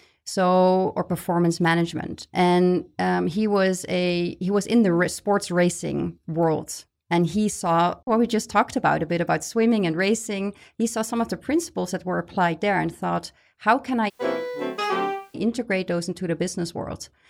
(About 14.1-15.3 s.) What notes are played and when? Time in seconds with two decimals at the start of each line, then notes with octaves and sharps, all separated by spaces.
14.21 C3 F3 A#3 C#4 E4 B4
14.55 D3 F#3 A3 C4
14.79 G#4
14.90 D3 F#3 A3 C4 G4